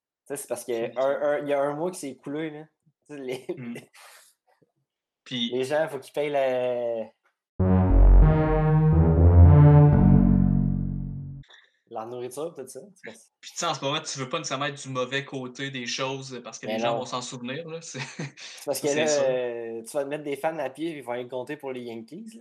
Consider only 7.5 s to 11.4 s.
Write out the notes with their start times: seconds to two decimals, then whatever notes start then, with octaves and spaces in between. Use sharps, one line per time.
7.59 F#2
7.90 F#1
8.22 D#3
8.92 E2
9.16 F2
9.45 D3
9.93 F#1